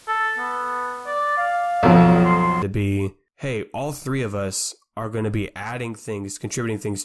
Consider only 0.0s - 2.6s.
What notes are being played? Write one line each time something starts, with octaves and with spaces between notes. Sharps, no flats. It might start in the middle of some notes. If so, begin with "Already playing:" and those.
A4
B3
D5
F5
B1 F2
C6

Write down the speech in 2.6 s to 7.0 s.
to be hey all three of us are going to be adding things, contributing things